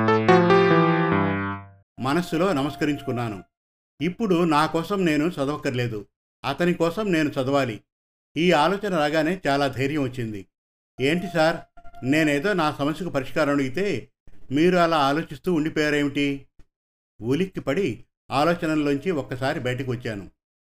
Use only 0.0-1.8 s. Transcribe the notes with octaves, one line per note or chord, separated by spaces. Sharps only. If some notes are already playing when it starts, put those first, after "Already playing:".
Already playing: A2
A4
F3 F#4
G4
E3
G2